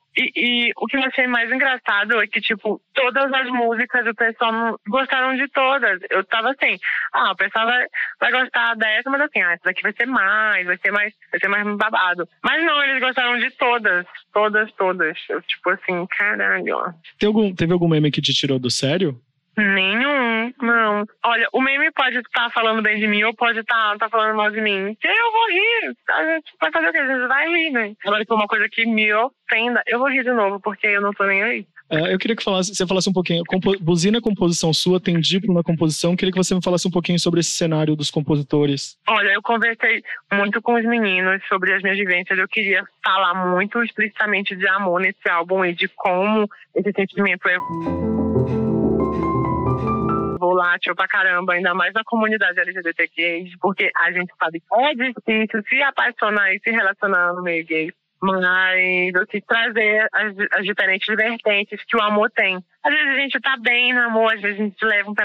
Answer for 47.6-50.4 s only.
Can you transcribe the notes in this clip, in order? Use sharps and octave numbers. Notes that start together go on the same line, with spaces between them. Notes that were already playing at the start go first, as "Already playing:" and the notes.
Already playing: B5
E3
F2
A3
F2
C3
A3
E3
D2
D2 C6
E3
C6
C3
E1 B5
C3 D6
A3 D6
E3
E6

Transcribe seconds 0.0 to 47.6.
E, e o que eu achei mais engraçado é que, tipo, todas as músicas o pessoal gostaram de todas. Eu tava assim, ah, o pessoal vai, vai gostar dessa, mas assim, ah, essa daqui vai ser mais, vai ser mais, vai ser mais babado. Mas não, eles gostaram de todas. Todas, todas. Eu, tipo assim, caralho. Tem algum, teve algum meme que te tirou do sério? Nenhum, não. Olha, o meme pode estar falando bem de mim ou pode estar tá falando mal de mim. Eu vou rir. A gente vai fazer o quê? A gente vai rir, né? Agora, se for uma coisa que me ofenda, eu vou rir de novo, porque eu não tô nem aí. É, eu queria que falasse, você falasse um pouquinho. Compo, buzina é composição sua, tem diplo na composição. Queria que você me falasse um pouquinho sobre esse cenário dos compositores. Olha, eu conversei muito com os meninos sobre as minhas vivências. Eu queria falar muito explicitamente de amor nesse álbum e de como esse sentimento é